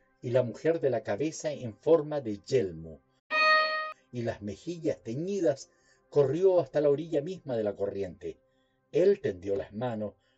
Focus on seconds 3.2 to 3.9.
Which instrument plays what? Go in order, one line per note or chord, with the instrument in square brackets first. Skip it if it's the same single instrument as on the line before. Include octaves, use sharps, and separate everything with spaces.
[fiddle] D#5